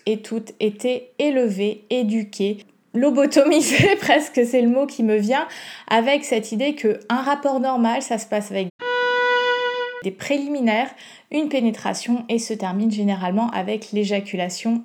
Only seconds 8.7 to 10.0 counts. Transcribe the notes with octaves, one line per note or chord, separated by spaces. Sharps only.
B4